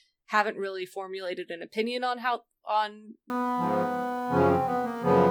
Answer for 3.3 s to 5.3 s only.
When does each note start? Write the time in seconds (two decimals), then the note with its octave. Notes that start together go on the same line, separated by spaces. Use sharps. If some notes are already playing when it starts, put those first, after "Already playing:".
Already playing: B3
3.58 G#2 F3
4.30 F#2 C#3 F3 C#4
4.47 C4
4.66 B3
4.84 A#3
5.02 F#2 C#3 F3 B3